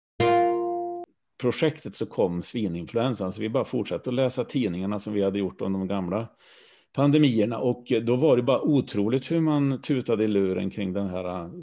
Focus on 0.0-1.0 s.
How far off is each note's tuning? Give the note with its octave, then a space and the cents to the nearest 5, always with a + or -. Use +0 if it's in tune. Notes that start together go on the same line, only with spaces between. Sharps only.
F4 +0 A#4 +0